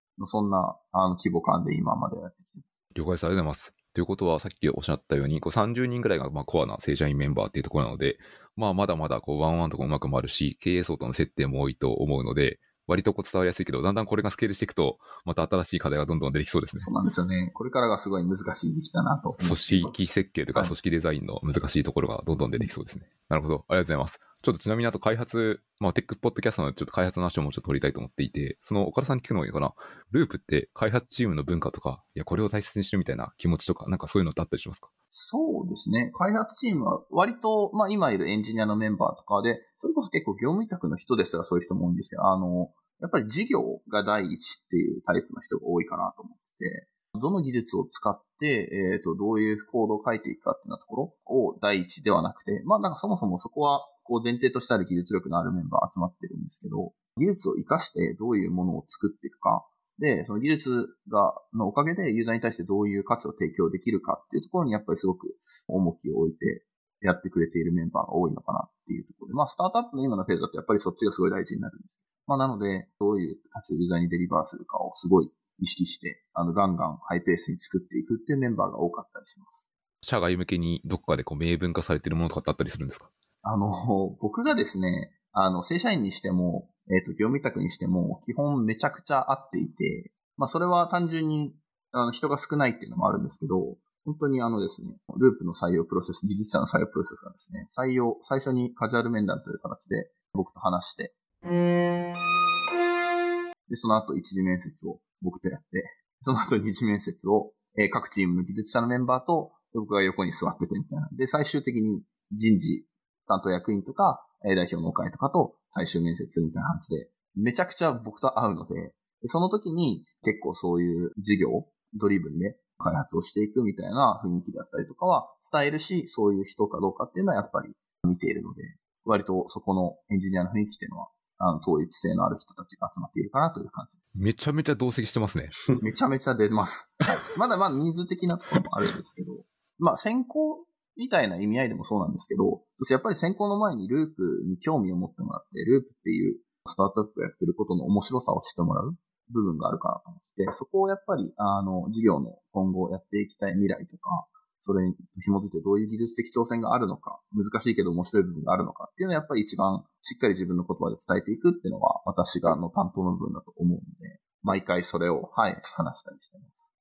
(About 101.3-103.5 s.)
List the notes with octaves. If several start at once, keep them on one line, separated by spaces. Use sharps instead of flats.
F3
D#6
F4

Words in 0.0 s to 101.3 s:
のそんなあの規模感で今までやってきてます。了解です。ありがとうございます。ということは、さっきおっしゃったように、こう30人ぐらいがまあコアな正社員メンバーっていうところなので、まあまだまだこうワンワンとかうまくもあるし、経営層との接点も多いと思うので、割とこう伝わりやすいけど、だんだんこれがスケールしていくと、また新しい課題がどんどん出てきそうですね。そうなんですよね。これからがすごい難しい時期だなと。組織設計とかはい組織デザインの難しいところがどんどん出てきそうですね。なるほど。ありがとうございます。ちょっとちなみにあと開発、まあテックポッドキャストのちょっと開発の話をもうちょっと取りたいと思っていて、その岡田さんに聞くのがいいかな。ループって開発チームの文化とか、いや、これを大切にしてるみたいな気持ちとか、なんかそういうのってあったりしますか？そうですね。開発チームは割と、まあ今いるエンジニアのメンバーとかで、それこそ結構業務委託の人ですがそういう人も多いんですけど、あの、やっぱり事業が第一っていうタイプの人が多いかなと思ってて、どの技術を使って、えっ、と、どういうコードを書いていくかっていうようなところを第一ではなくて、まあなんかそもそもそこは、こう前提としてある技術力のあるメンバー集まってるんですけど、技術を活かしてどういうものを作っていくか、で、その技術が、のおかげでユーザーに対してどういう価値を提供できるかっていうところにやっぱりすごく重きを置いてやってくれているメンバーが多いのかなっていうところで、まあスタートアップの今のフェーズだとやっぱりそっちがすごい大事になるんです。まあなので、どういう価値をユーザーにデリバーするかをすごい意識して、あの、ガンガンハイペースに作っていくっていうメンバーが多かったりします。社外向けにどっかでこう明文化されてるものとかってあったりするんですか？あの、僕がですね、あの、正社員にしても、えっ、と、業務委託にしても、基本めちゃくちゃ合っていて、まあ、それは単純に、あの、人が少ないっていうのもあるんですけど、本当にあのですね、ループの採用プロセス、技術者の採用プロセスがですね、採用、最初にカジュアル面談という形で僕と話して、